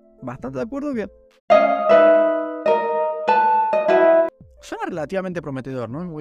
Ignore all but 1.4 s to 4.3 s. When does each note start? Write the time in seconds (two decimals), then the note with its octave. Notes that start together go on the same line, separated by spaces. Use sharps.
1.50 C#4 F4 D#5 F5
1.89 D#4 B4 E5
2.66 A#4 D#5
3.28 B4 A5
3.73 D#5
3.88 E4 F#4 B4 E5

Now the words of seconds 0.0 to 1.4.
bastante de acuerdo que